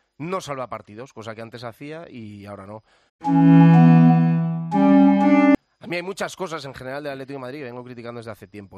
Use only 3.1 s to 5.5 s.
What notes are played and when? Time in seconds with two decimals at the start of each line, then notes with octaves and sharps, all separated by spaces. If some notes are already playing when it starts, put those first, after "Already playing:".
3.25 E3 C#4
3.75 B3
4.73 G3 C#4
5.21 C#4 D4